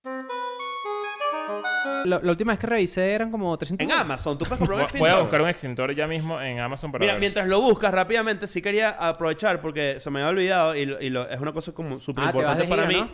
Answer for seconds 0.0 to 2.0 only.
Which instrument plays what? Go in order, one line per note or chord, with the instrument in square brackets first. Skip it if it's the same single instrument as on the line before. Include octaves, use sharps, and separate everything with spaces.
[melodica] C4
B4
C#6
G#4
G#5
D5
D#4
G#3
F#5
C#4